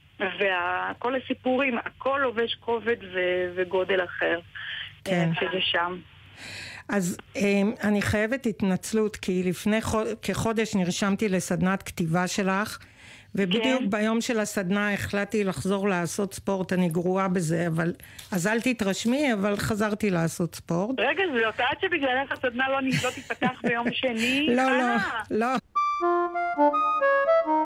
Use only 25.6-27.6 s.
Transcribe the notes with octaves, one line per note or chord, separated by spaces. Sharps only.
D6
F4
F5
D4
D#6
C#5
E5
D#4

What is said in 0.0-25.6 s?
וכל הסיפורים, הכל לובש כובד ו- וגודל אחר. כן. אה, שזה שם. אז אמ, אני חייבת התנצלות, כי לפני חו- כחודש נרשמתי לסדנת כתיבה שלך, ובדיוק כן. ביום של הסדנה החלטתי לחזור לעשות ספורט, אני גרועה בזה, אבל... אז אל תתרשמי, אבל חזרתי לעשות ספורט. רגע, זאת עד שבגללך הסדנה לא, לא תיפתח ביום שני? לא, לא, חנה, לא.